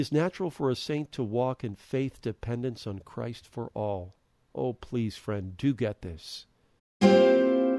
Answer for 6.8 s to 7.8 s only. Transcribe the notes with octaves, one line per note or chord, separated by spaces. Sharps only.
A#3 C4 E4 F4 G4 C5